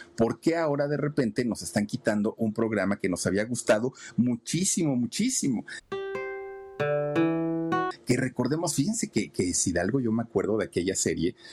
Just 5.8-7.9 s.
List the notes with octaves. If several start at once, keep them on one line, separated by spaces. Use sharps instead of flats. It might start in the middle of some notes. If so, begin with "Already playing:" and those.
G4
C5
D3
E3
F#4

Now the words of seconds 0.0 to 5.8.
¿Por qué ahora de repente nos están quitando un programa que nos había gustado muchísimo, muchísimo?